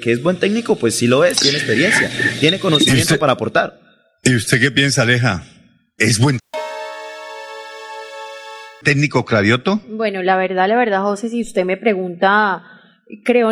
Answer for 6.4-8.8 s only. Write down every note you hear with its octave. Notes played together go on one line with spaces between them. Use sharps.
D#4 A4 C#5 A5